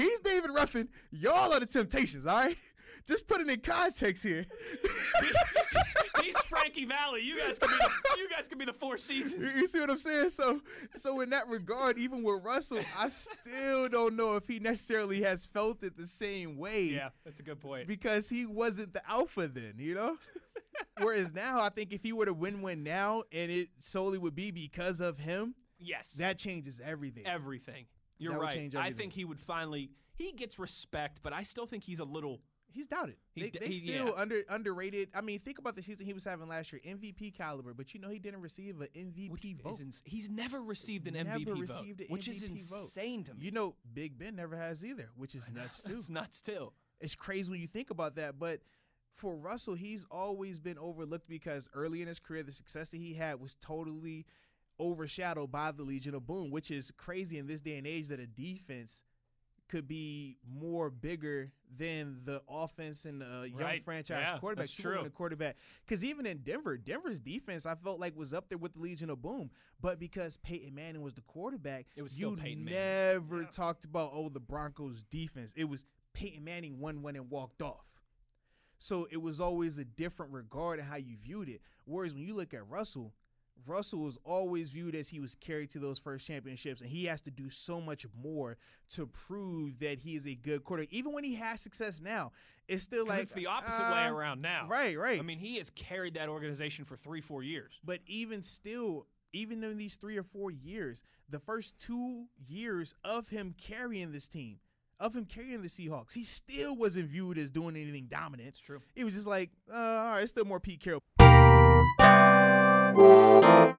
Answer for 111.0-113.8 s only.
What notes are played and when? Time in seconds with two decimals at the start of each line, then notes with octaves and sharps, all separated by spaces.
111.19 D#2 B2 A#3 G4 A#4 B5
111.99 C3 G3 B3 C4 C5 D5 D6
112.95 A2 G4 C6
113.42 E3 F3 A3 C4 A#4 D5 D#6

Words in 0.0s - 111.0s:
He's David Ruffin. Y'all are the Temptations, all right? Just put it in context here. He's Frankie Valli. You guys can be the, you guys be the Four Seasons. you see what I'm saying? So, so in that regard, even with Russell, I still don't know if he necessarily has felt it the same way. Yeah, that's a good point. Because he wasn't the alpha then, you know. Whereas now, I think if he were to win-win now, and it solely would be because of him, Yes, that changes everything. everything. You're That right. I think he would finally. He gets respect, but I still think he's a little. He's doubted. He's they they he- still yeah. under underrated. I mean, think about the season he was having last year, MVP caliber, but you know he didn't receive an MVP Which vote. is ins- he's never received an Never MVP received vote, an which is MVP vote. insane to me. You know, Big Ben never has either, which is nuts too. That's nuts too. It's crazy when you think about that, but for Russell, he's always been overlooked because early in his career, the success that he had was totally overshadowed by the Legion of Boom, which is crazy in this day and age that a defense could be more bigger than the offense and a uh, young Right. franchise Yeah, quarterback. that's true. winning quarterback. Because even in Denver, Denver's defense, I felt like was up there with the Legion of Boom. But because Peyton Manning was the quarterback, It was you Peyton never talked about oh the Broncos defense. It was Peyton Manning won one and walked off. So it was always a different regard in how you viewed it. Whereas when you look at Russell, Russell was always viewed as he was carried to those first championships, and he has to do so much more to prove that he is a good quarterback. Even when he has success now, it's still like it's the opposite way uh, around now. Right, right. I mean, he has carried that organization for three, four years. But even still, even in these three or four years, the first two years of him carrying this team, of him carrying the Seahawks, he still wasn't viewed as doing anything dominant. It's true. It was just like, uh, all right, it's still more Pete Carroll.